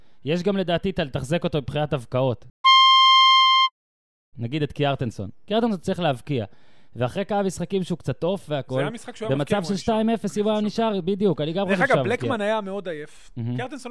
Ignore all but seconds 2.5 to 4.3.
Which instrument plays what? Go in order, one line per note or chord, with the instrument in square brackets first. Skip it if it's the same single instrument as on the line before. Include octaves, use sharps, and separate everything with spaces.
[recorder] C6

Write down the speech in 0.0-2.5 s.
יש גם לדעתי את לתחזק אותו מבחינת הבקעות.